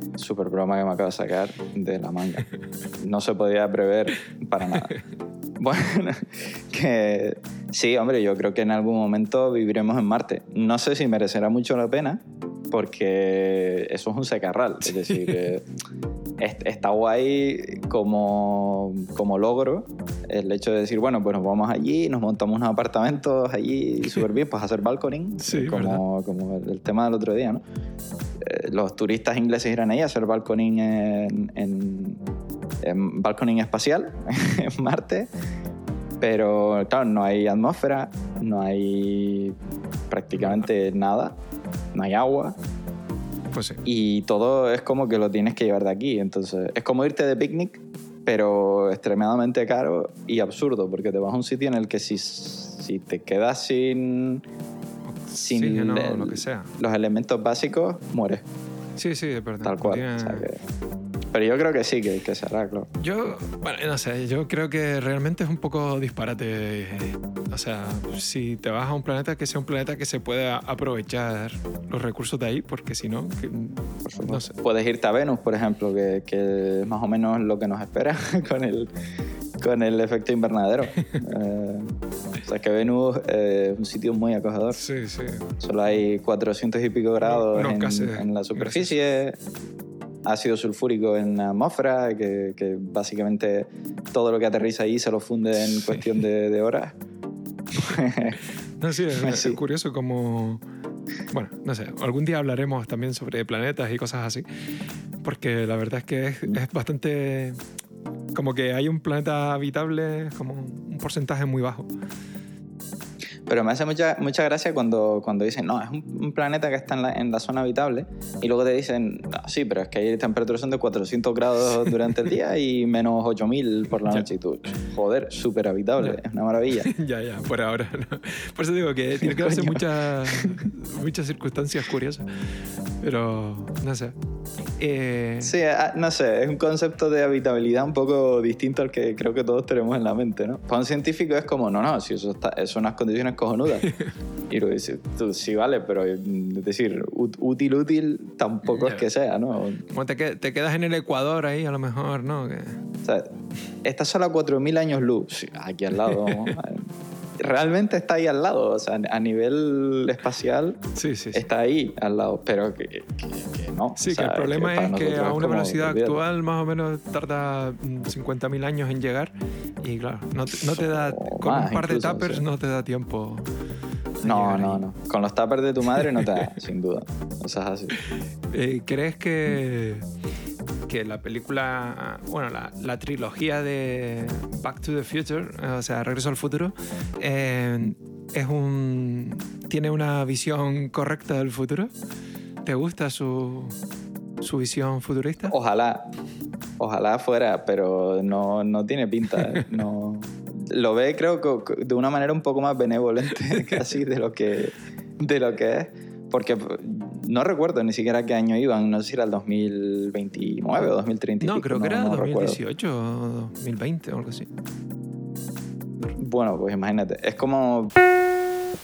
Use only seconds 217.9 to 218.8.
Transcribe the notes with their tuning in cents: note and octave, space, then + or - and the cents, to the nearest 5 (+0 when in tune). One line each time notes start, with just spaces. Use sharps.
F#4 -35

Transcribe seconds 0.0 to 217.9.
Super broma que me acabo de sacar de la manga. No se podía prever para nada. Bueno, que sí, hombre, yo creo que en algún momento viviremos en Marte. No sé si merecerá mucho la pena, porque eso es un secarral. Es decir, eh, est- está guay como, como logro el hecho de decir, bueno, pues nos vamos allí, nos montamos unos apartamentos allí súper bien, pues hacer balconing, Sí, como, como el, tema del otro día, ¿no? Eh, los turistas ingleses irán ahí a hacer balconing en, en, en balconing espacial en Marte, pero claro, no hay atmósfera, no hay prácticamente nada, no hay agua Pues sí. y todo es como que lo tienes que llevar de aquí, entonces es como irte de picnic pero extremadamente caro y absurdo porque te vas a un sitio en el que si, si te quedas sin, sin Oxígeno, el- lo que sea. los elementos básicos, mueres. Sí, sí, es verdad. Tal cual. Tiene- o sea que- pero yo creo que sí, que, que será, claro. Yo, bueno, no sé, yo creo que realmente es un poco disparate. O sea, si te vas a un planeta, que sea un planeta que se pueda aprovechar los recursos de ahí, porque si no, que- no sé. Puedes irte a Venus, por ejemplo, que, que es más o menos lo que nos espera con el, con el efecto invernadero. Eh, o sea que Venus eh, es un sitio muy acogedor. Sí, sí. Solo hay 400 y pico grados unos en, gases en la superficie, ácido sulfúrico en la atmósfera, que, que básicamente todo lo que aterriza ahí se lo funde en Sí. cuestión de, de horas. No, sí, es, Sí. es curioso como... Bueno, no sé, algún día hablaremos también sobre planetas y cosas así, porque la verdad es que es, es bastante... Como que hay un planeta habitable, como un porcentaje muy bajo. Pero me hace mucha, mucha gracia cuando, cuando dicen, no, es un, un planeta que está en la, en la zona habitable, y luego te dicen, no, sí, pero es que hay temperaturas son de 400 grados durante el día y menos 8000 por la noche. Y tú, joder, súper habitable, es una maravilla. ya, ya, por ahora. ¿no? Por eso digo que tiene que darse muchas, muchas circunstancias curiosas. Pero, no sé. Eh, Sí, ah, no sé, es un concepto de habitabilidad un poco distinto al que creo que todos tenemos en la mente, ¿no? Para un científico es como, no, no, si eso, está, son unas condiciones cojonudas. y lo dices, tú, sí, vale, pero mm, es decir, út- útil, útil tampoco es Ya. que sea, ¿no? como te, te quedas en el Ecuador ahí, a lo mejor, ¿no? Que- O sea, está solo a 4.000 años luz, aquí al lado. vamos. Realmente está ahí al lado, o sea, a nivel espacial sí, sí, sí. está ahí al lado, pero que, que- que no. Sí, O sea, que el problema para es que a una velocidad actual más o menos tarda mm, 50.000 años en llegar y claro, no te, no te da, O con un par de sí. no te da tiempo. No, no, no. Con los tuppers de tu madre no te da, sin duda. O sea, es así. Eh, ¿Crees que, que la película, bueno, la, la trilogía de Back to the Future, o sea, Regreso al Futuro, eh, es un, tiene una visión correcta del futuro? ¿Te gusta su, su visión futurista? Ojalá, ojalá fuera, pero no, no tiene pinta. No, lo ve, creo, co- de una manera un poco más benevolente casi de lo que, de lo que es. Porque no recuerdo ni siquiera qué año iban, no sé si era el 2029 o 2030. y no, creo que era no recuerdo. 2018 o 2020 o algo así. Bueno, pues imagínate. Es como,